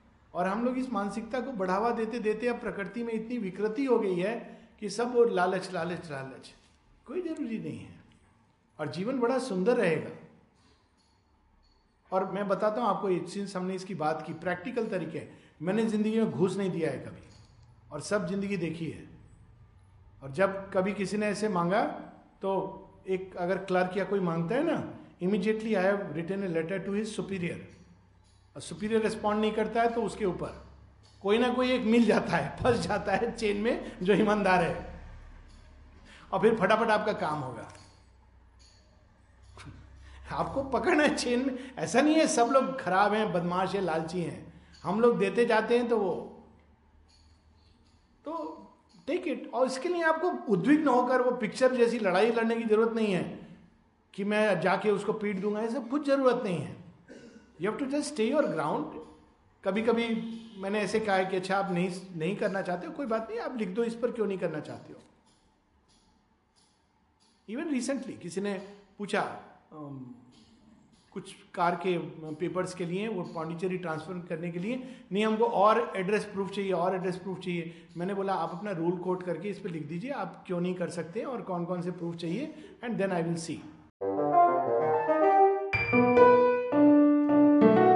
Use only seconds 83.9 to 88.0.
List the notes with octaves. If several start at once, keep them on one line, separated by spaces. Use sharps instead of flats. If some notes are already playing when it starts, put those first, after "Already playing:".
G2
D3
F4
C3
A#2
D#3
A5
D#4
G4
D7
B3
B4
D4
D4
A3
F#4